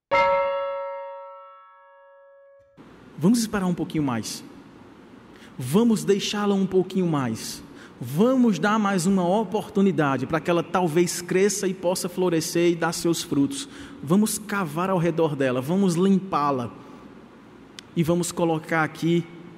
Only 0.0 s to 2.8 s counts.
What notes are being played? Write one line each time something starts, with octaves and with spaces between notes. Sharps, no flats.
C#5 A#5 E6 C7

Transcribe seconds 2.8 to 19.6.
vamos esperar um pouquinho mais vamos deixá-la um pouquinho mais. Vamos dar mais uma oportunidade para que ela talvez cresça e possa florescer e dar seus frutos. Vamos cavar ao redor dela, vamos limpá-la. E vamos colocar aqui